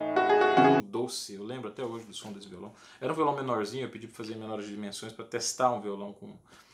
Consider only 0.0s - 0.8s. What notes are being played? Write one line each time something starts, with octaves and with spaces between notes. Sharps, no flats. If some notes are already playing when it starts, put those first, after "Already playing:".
Already playing: A2 E3 D#4
F#4
G#4
F#4
C#3 E3 F#4
G#4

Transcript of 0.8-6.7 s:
doce, eu lembro até hoje do som desse violão. Era um violão menorzinho, eu pedi para fazer menores dimensões para testar um violão com,